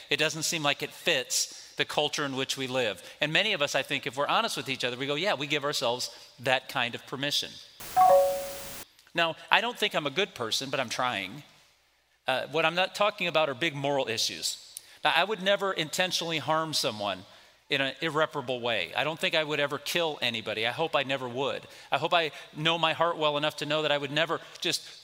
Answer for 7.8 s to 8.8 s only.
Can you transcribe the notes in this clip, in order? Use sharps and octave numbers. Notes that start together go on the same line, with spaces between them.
C#5 F5 F#5 C#6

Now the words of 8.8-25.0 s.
Now, I don't think I'm a good person, but I'm trying. Uh, what I'm not talking about are big moral issues. Now, I would never intentionally harm someone in an irreparable way. I don't think I would ever kill anybody. I hope I never would. I hope I know my heart well enough to know that I would never just